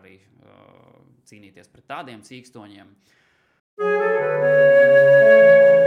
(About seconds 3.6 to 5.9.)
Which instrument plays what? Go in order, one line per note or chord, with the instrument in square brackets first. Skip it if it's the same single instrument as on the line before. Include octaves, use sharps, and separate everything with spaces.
[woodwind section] F#3 G#4
F#3 A4
D3 B4
B3 C#5
C#3
C#3
C#3
A3
E3
C#3